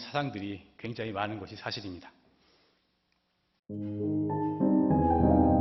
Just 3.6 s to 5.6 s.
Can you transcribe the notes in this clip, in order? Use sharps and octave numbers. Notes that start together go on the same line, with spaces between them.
G#2
D#3 G#3
D#3 A5
G3 C4 D#4
E2 G#5
G5
B2 G3 C4 D#4
F5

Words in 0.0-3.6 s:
사상들이 굉장히 많은 것이 사실입니다.